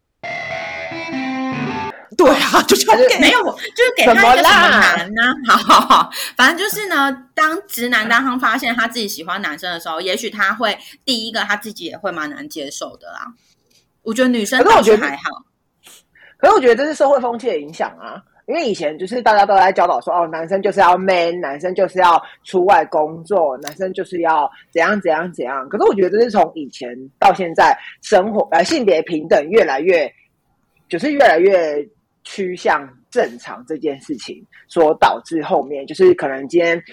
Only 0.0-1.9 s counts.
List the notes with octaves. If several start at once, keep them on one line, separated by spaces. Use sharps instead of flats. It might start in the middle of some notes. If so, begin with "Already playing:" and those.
E5 F5
E5 F#5
E4
C4
D2 B3
G4 A5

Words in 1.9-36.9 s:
对啊， 就是 gay 没有，就是给他一个什怎么男 呢、好好好，反正就是呢，当直男当他发现他自己喜欢男生的时候，也许他会第一个他自己也会蛮难接受的啦。我觉得女生我觉还好，可是我觉得这是社会风气的影响啊。因为以前就是大家都在教导说，哦，男生就是要 man，男生就是要出外工作，男生就是要怎样怎样怎样。可是我觉得这是从以前到现在，生活呃性别平等越来越，就是越来越趋向正常这件事情，所导致后面就是可能今天